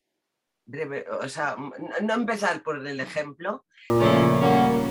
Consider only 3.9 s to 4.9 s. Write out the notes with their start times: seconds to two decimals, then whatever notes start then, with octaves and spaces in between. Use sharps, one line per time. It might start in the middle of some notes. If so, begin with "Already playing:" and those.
Already playing: A#2
4.00 C#3 F3 A3 C#4 E4
4.41 G3 A#3 C#4 F#4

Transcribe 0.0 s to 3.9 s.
breve, o sea, no empezar por el ejemplo.